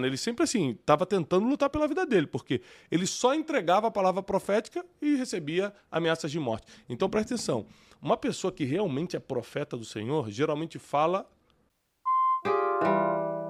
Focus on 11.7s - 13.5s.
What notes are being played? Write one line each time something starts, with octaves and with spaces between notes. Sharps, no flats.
C6
F4 G4 G#4 D5
E3 G3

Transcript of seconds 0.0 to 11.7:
Ele sempre assim, estava tentando lutar pela vida dele, porque ele só entregava a palavra profética e recebia ameaças de morte. Então presta atenção: uma pessoa que realmente é profeta do Senhor geralmente fala